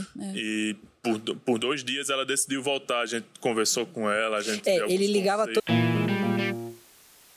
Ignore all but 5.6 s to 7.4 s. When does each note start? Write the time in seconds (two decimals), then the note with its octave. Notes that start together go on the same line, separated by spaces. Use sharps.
5.69 A#2 E3
5.95 G#3
6.09 G3
6.22 A#2
6.39 G3